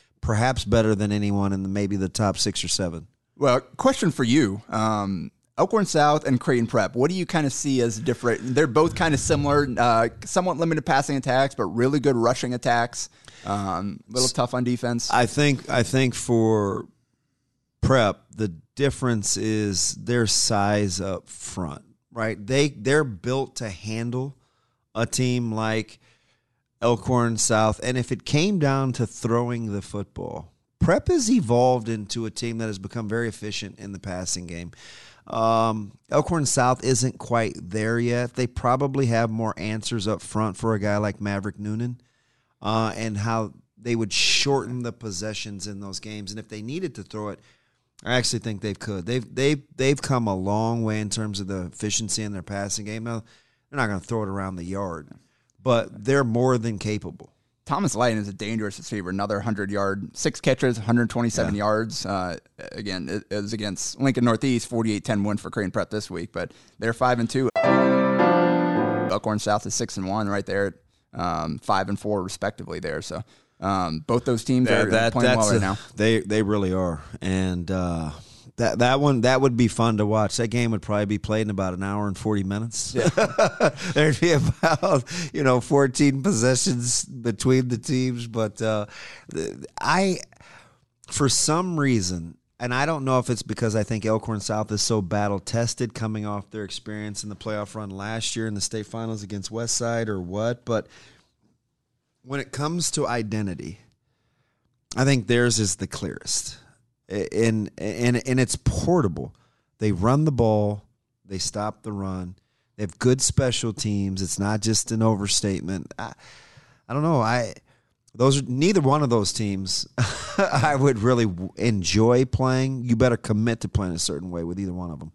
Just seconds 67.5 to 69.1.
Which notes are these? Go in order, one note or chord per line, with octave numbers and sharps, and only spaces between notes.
E5
C3 G3 C4 E4 D5
F3 B3 D4 F5
A2 F3 B3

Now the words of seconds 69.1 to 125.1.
Elkhorn South is 6 and 1 right there, um, 5 and 4 respectively there. So um, both those teams are playing well right a- now. They they really are, and uh, that that one that would be fun to watch. That game would probably be played in about an hour and forty minutes. There'd be about you know fourteen possessions between the teams, but uh, I for some reason. And I don't know if it's because I think Elkhorn South is so battle tested coming off their experience in the playoff run last year in the state finals against Westside or what, but when it comes to identity, I think theirs is the clearest. And and and it's portable. They run the ball, they stop the run. They have good special teams. It's not just an overstatement. I, I don't know. I those are neither one of those teams I would really enjoy playing. You better commit to playing a certain way with either one of them.